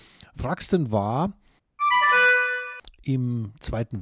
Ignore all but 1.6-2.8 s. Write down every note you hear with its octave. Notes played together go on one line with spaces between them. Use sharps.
D6
B5
D5
B4